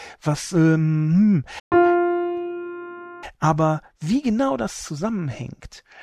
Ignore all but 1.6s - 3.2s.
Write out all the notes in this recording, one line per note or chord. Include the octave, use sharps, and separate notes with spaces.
F4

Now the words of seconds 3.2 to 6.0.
aber wie genau das zusammenhängt,